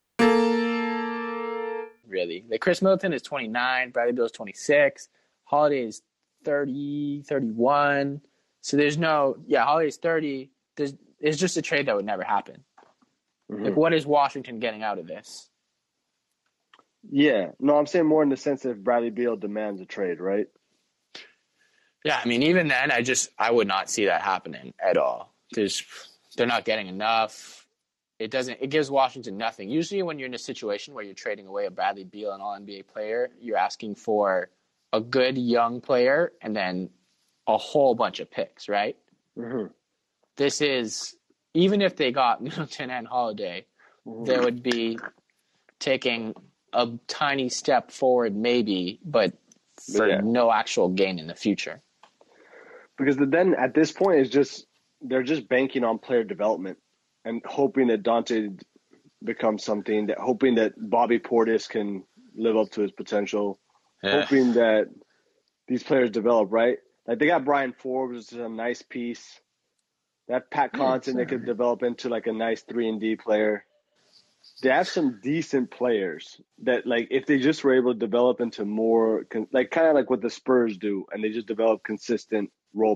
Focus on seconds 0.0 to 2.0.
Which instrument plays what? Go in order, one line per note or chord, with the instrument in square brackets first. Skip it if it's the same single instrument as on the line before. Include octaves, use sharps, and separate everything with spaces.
[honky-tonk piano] A#3 A4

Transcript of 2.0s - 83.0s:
Really, like Khris Middleton is 29, Bradley Beal is 26, Holiday is 30, 31. So there's no, yeah, Holiday's 30. There's it's just a trade that would never happen. Mm-hmm. Like, what is Washington getting out of this? Yeah, no, I'm saying more in the sense that if Bradley Beal demands a trade, right? Yeah, I mean, even then, I just I would not see that happening at all because they're not getting enough. It doesn't. It gives Washington nothing. Usually, when you're in a situation where you're trading away a Bradley Beal, an All NBA player, you're asking for a good young player and then a whole bunch of picks, right? Mm-hmm this is even if they got Middleton and Holiday, they would be taking a tiny step forward, maybe, but for yeah. no actual gain in the future. Because then at this point, it's just they're just banking on player development and hoping that Donte becomes something. That hoping that Bobby Portis can live up to his potential. Yeah. Hoping that these players develop right. Like they got Bryn Forbes, which is a nice piece. That Pat Connaughton they could develop into like a nice three and D player. They have some decent players that like if they just were able to develop into more like kind of like what the Spurs do, and they just develop consistent role